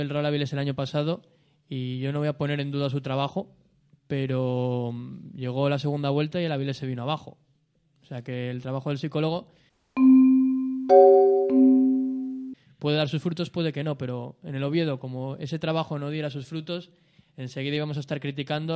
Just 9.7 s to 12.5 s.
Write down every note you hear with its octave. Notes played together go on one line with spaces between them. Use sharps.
C4
G4 C#5 F#5
C4